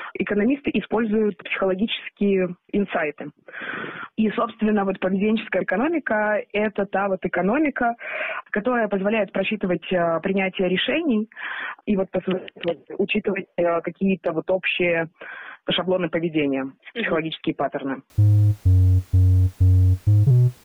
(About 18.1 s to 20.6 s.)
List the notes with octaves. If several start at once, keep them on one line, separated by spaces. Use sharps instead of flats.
G#2
F#2
F#2
F#2
G#2
C#3
B2